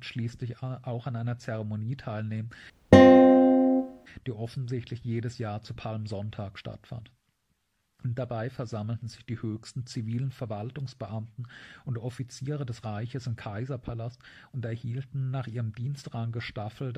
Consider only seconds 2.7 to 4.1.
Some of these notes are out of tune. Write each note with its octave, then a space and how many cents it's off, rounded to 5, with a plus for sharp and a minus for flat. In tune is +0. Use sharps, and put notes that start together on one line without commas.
C4 +0 F4 +25 D#5 +0